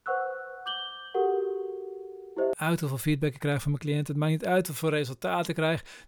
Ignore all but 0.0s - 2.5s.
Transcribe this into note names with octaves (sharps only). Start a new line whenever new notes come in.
B4 C5 F#5 C#6 E6 F#6
D6 G6 F#7 G7
F#4 G4 A4 A#4 F#5
E4 G4 C5 D#5 E5